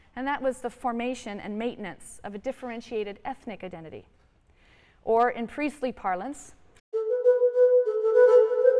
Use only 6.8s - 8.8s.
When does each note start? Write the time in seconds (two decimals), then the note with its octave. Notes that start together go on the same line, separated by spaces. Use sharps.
6.93 A4
7.09 B4
7.24 B4
7.54 B4
7.85 A4
8.01 A4
8.13 B4
8.27 A4
8.48 B4
8.59 B4
8.63 C5